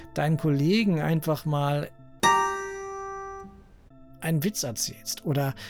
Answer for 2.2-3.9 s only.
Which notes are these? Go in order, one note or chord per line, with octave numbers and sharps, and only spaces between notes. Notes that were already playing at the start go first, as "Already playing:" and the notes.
G4 A#5